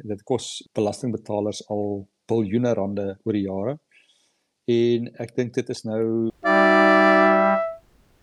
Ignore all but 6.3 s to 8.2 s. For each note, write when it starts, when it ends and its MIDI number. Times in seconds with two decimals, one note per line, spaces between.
6.46 7.54 55
6.46 7.57 63
6.46 7.57 66
6.46 7.51 74
6.46 7.75 76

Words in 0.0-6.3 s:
Dit kos belastingbetalers al biljoene rande oor die jare. En ek dink dit is nou